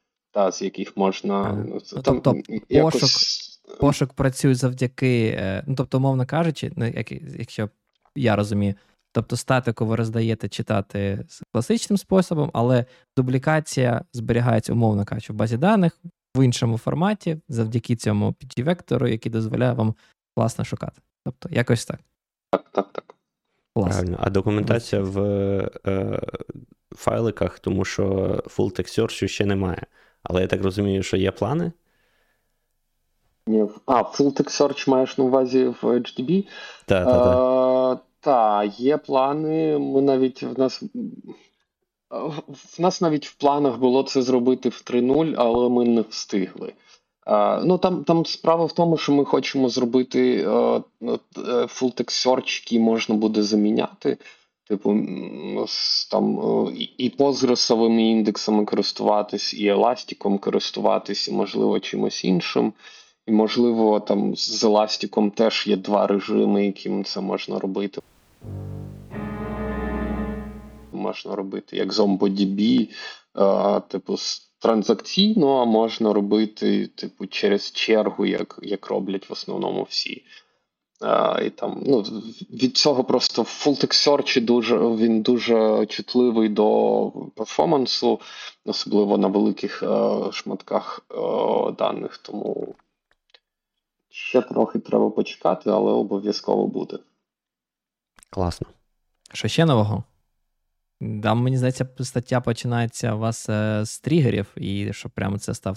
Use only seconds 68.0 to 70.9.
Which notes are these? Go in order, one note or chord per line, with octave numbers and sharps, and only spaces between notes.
G1
B1 A2 D3 G#3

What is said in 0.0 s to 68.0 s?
та, з яких можна. Ну, ну, там, Тобто якось... пошук пошук працює завдяки, е, ну тобто, умовно кажучи, ну, як, якщо я розумію, тобто статику ви роздаєте читати з класичним способом, але дублікація зберігається, умовно кажучи, в базі даних в іншому форматі, завдяки цьому PG-вектору, який дозволяє вам класно шукати. Тобто, якось так. Так, так, так. Клас. Правильно. А документація в е, файликах, тому що full text search ще немає. Але я так розумію, що є плани? Ні, А, Full Text Search маєш на увазі в HDB? Так, так, так. Так, є плани. Ми навіть в нас. В нас навіть в планах було це зробити в 3.0, але ми не встигли. Uh, ну Там там справа в тому, що ми хочемо зробити uh, full text search, який можна буде заміняти. Типу, там е, і позросовими індексами користуватись, і еластиком користуватись, і, можливо, чимось іншим. І, можливо, там з еластиком теж є два режими, яким це можна робити.